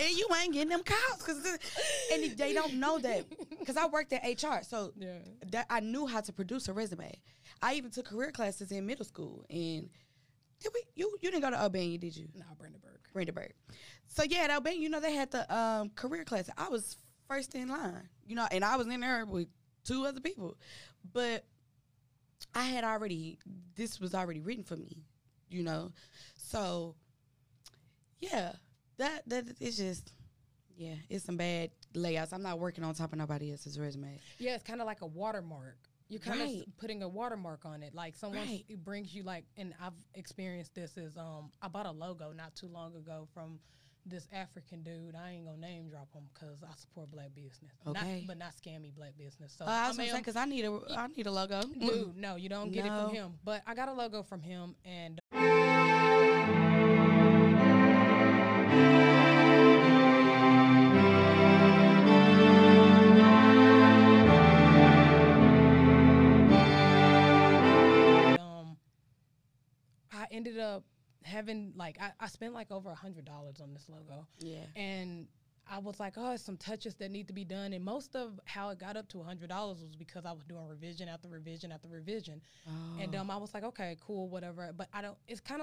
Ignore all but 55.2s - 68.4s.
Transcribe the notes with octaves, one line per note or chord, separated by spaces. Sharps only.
E3 C4 A4
G2 E3 A3
A2 G3 C4
D3 C4 E4 A4
C3 E3 C4 G4
G2 E3 G3 C4 E4
G2 D3 A3 D4 A4
A2 A3 C4 A4
E2 D3 A3 D4 G4
E2 C3 A3
G2 D3 G3 D4 G4
C3 E3 C4 A4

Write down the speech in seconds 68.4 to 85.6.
um, I ended up having like I, I spent like over a hundred dollars on this logo. Yeah. and I was like, oh, it's some touches that need to be done, and most of how it got up to a hundred dollars was because I was doing revision after revision after revision, Oh. and um, I was like, okay, cool, whatever. But I don't. It's kind